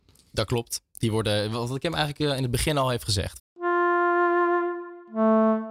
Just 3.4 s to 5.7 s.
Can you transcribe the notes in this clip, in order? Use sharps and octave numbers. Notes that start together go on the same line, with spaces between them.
F4
A3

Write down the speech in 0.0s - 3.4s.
Dat klopt. Die worden, wat ik hem eigenlijk eh, in het begin al heeft gezegd.